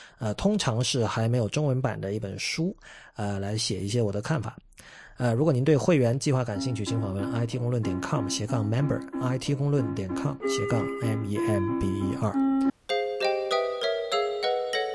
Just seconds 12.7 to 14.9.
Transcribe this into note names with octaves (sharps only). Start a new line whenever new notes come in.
G#4 C5 F5
G4 C5 D#5 G5
B4 E5 G5 D#6
A#4 C#5 E5
G#4 C#5 F5 E6
B4 D#5 F#5
A4 C#5 F#5 A#6